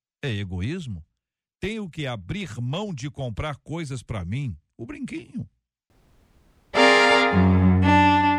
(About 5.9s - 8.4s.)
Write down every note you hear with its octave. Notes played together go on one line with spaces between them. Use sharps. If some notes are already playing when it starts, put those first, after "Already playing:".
C4 G#4 A#4 D5 F5
F#2
D4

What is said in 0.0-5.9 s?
é egoísmo? Tenho que abrir mão de comprar coisas para mim, o brinquinho,